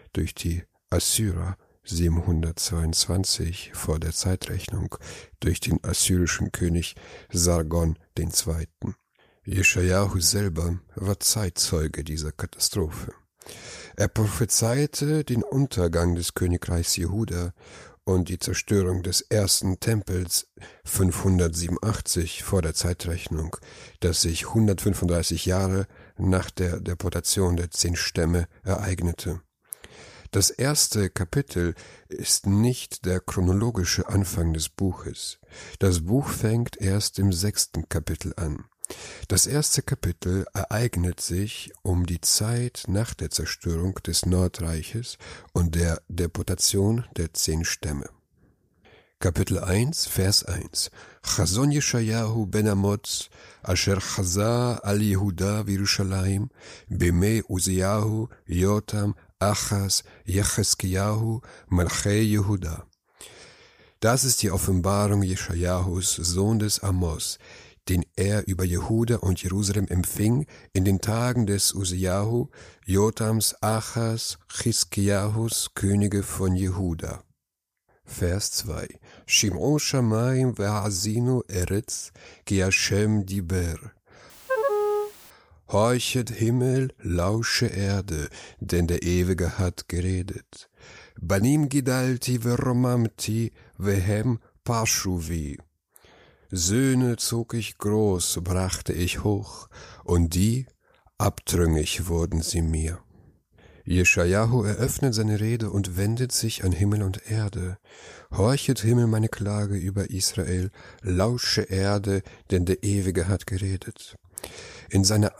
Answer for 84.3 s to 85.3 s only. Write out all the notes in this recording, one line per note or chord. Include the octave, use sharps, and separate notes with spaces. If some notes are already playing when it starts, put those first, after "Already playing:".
C5
A4
C#5
G#4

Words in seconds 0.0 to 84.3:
durch die Assyrer 722 vor der Zeitrechnung durch den assyrischen König Sargon II. Jeschajahu selber war Zeitzeuge dieser Katastrophe. Er prophezeite den Untergang des Königreichs Jehuda und die Zerstörung des ersten Tempels 587 vor der Zeitrechnung, das sich 135 Jahre nach der Deportation der zehn Stämme ereignete. Das erste Kapitel ist nicht der chronologische Anfang des Buches. Das Buch fängt erst im sechsten Kapitel an. Das erste Kapitel ereignet sich um die Zeit nach der Zerstörung des Nordreiches und der Deportation der zehn Stämme. Kapitel 1, Vers 1 Chazon Yeshayahu ben Amotz, asher chaza al Yehuda v'Yerushalayim, b'mei Uziyahu, Yotam, Achas, Yecheskiyahu, Malchei Yehuda. Das ist die Offenbarung Jeschajahus, Sohn des Amos, den er über Jehuda und Jerusalem empfing in den Tagen des Uziyahu, Jotams, Achas, Chiskiahus, Könige von Jehuda. Vers 2 Shim'o Shamayim ve'azinu eretz, ki Hashem diber.